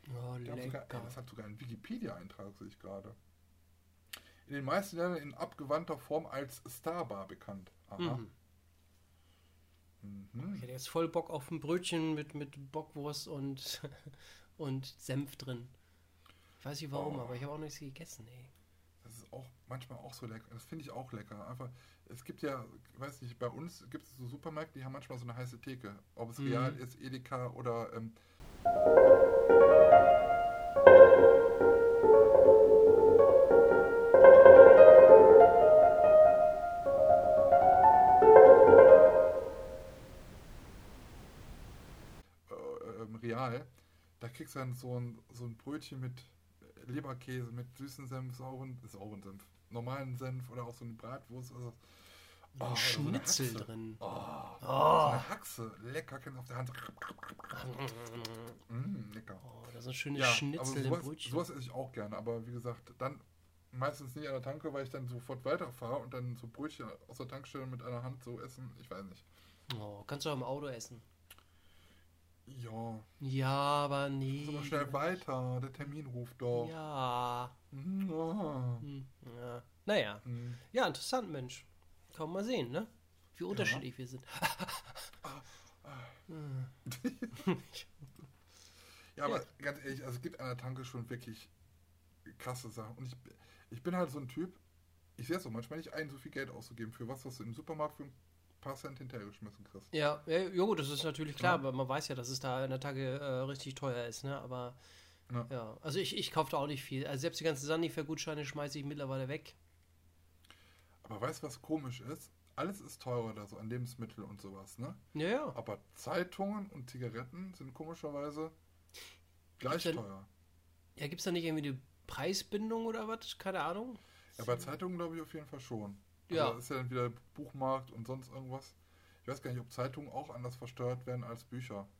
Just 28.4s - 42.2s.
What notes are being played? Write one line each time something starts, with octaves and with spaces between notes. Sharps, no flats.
F5
D#5
A#4
C5
A#4
A#4
C#5
D#5
D#5
F5
C#5
C5
A#4
A#4
A#4
A4
C#5
C#5
C5
A4
A4
A#4
A4
A#4
C#5
C5
A#4
A#4
C5
C5
C#5
C5
A#4
C5
D#5
C5
C5
A4
A4
A#4
F5
D#5
F5
D#5
F5
C#5
D#5
F5
D#5
C#5
F5
F#5
F#5
A5
F#5
F#5
A4
C5
A#4
A4
A#4
C5
D#5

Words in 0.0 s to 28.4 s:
Oh, sogar, ey, lecker. das hat sogar einen Wikipedia-Eintrag, sehe ich gerade. In den meisten Ländern in abgewandter Form als Starbar bekannt. Aha. Mhm. Mhm. Ich hätte jetzt voll Bock auf ein Brötchen mit, mit Bockwurst und, und Senf drin. Ich weiß nicht warum, Oh. aber ich habe auch nichts gegessen, ey. Das ist auch manchmal auch so lecker. Das finde ich auch lecker. Einfach, es gibt ja, weiß nicht, bei uns gibt es so Supermärkte, die haben manchmal so eine heiße Theke. Ob es Mhm. Real ist, Edeka oder ähm,